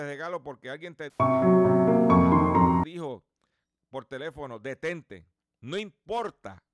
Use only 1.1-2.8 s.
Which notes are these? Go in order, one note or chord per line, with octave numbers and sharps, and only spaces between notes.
C3 C#6
F#3
C3
A#3
F2 C#6
D#3 C6
F2 A#5